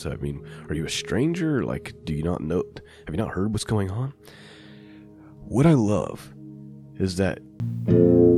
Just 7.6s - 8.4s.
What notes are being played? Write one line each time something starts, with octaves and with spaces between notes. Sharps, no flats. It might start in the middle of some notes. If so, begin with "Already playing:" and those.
Already playing: A#2 F3
F2 A#2 F3 G#3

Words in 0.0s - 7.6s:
I mean, are you a stranger? Like, do you not know? Have you not heard what's going on? What I love is that